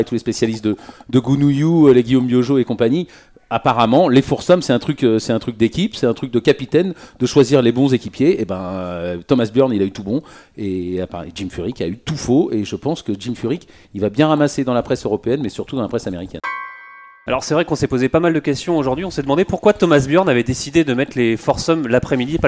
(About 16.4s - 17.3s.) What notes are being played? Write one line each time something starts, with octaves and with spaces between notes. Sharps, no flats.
C6 C#6 G6 B6 C#7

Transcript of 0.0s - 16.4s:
et tous les spécialistes de, de Gounouillou, euh, les Guillaume Biojo et compagnie. Apparemment, les foursomes, c'est un truc, euh, c'est un truc d'équipe, c'est un truc de capitaine, de choisir les bons équipiers. Et ben, euh, Thomas Bjorn, il a eu tout bon, et apparemment, Jim Furyk a eu tout faux. Et je pense que Jim Furyk, il va bien ramasser dans la presse européenne, mais surtout dans la presse américaine.